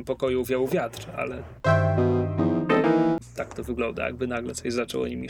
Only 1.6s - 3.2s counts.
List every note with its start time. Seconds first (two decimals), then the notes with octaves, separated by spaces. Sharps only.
1.64 G2 D#3 F#4 C5 E5 G5
1.97 B2 D#5
2.37 E2 F3 D#4
2.69 E1 C4 A4 D#5
2.84 E3 A#3 D#4 F6